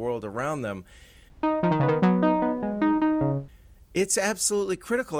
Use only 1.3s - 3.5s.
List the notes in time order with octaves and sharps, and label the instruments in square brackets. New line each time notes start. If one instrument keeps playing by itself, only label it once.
[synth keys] D#4
[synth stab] F3 [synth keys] D#4
[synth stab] D#3
C#3
[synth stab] D#3 [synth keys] B3
[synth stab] F#3 [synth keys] B3
[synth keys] D#4
B3
G#3
D#4
D#4
C#3